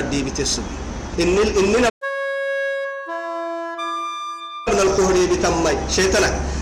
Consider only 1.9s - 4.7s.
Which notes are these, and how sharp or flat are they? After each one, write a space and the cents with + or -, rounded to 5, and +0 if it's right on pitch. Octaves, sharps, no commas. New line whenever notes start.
C#5 -10
E4 +30
D6 +25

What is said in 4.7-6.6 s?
من القهر بتمي. شيطانك.